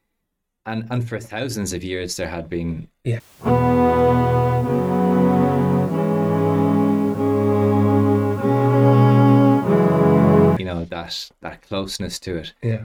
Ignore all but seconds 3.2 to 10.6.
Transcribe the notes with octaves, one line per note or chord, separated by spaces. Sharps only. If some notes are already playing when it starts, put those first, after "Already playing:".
E2 B2 B3
F#2 C#3 F#3 B3
G#2 E3 G#3 C#4
G#2 G#3 C#4
B2 G#3 C#4
F#2 C#3 E3 G#3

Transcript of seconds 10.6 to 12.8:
you know that that closeness to it Yeah.